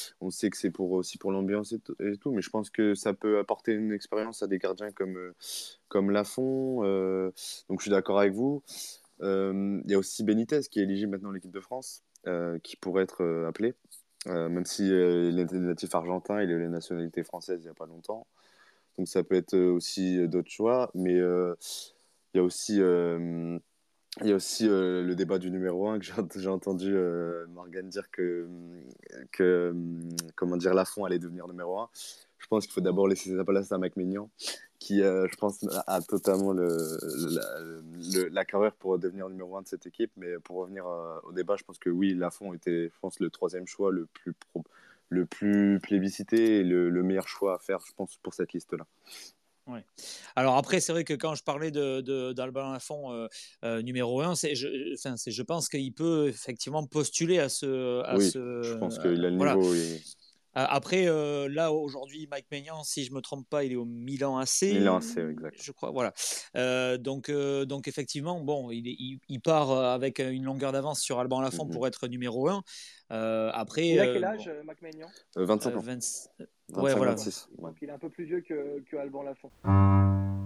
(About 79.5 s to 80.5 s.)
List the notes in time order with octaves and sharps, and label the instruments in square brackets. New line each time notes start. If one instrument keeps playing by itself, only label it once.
[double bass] G2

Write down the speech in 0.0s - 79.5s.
on sait que c'est pour aussi pour l'ambiance et, tout, mais je pense que ça peut apporter une expérience à des gardiens comme euh, comme Lafont. donc, je suis d'accord avec vous. Il y a aussi Benitez qui est éligible maintenant à l'équipe de France. Euh, qui pourrait être euh, appelé, euh, même si il est natif argentin, il a eu la nationalité française il n'y a pas longtemps. Donc ça peut être aussi d'autres choix, mais il y a aussi il y a aussi le débat du numéro 1 que j'ai entendu Morgan dire que, que comment dire Lafont allait devenir numéro 1. Je pense qu'il faut d'abord laisser sa place à Mac qui, euh, je pense, a totalement le, la, carrière pour devenir numéro un de cette équipe. Mais pour revenir euh, au débat, je pense que oui, Lafont était, je pense, le troisième choix le plus, le plus plébiscité et le, meilleur choix à faire, je pense, pour cette liste-là. Ouais. Alors après, c'est vrai que quand je parlais d'Albin de, Lafont euh, numéro 1, c'est, je, enfin, je pense qu'il peut effectivement postuler à ce. À oui, ce, je pense qu'il a le niveau. Euh, après, euh, là, aujourd'hui, Mike Maignan, si je me trompe pas, il est au Milan AC. Milan AC, exact. Je crois, voilà. Euh, donc, donc, effectivement, bon, il, il, part avec une longueur d'avance sur Alban Lafont mhm. pour être numéro 1. après, il a quel âge, Mike Maignan? 25 ans. 20... ouais, voilà. Donc, il est un peu plus vieux que, que Alban Lafont.